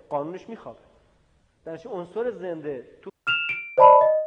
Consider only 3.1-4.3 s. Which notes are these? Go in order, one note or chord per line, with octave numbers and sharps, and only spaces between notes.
F6 E7 F7
D7
C5 D5 D#5 A5 B5
D#5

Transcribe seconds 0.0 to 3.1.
قانونش میخوابه. در عنصر زنده تو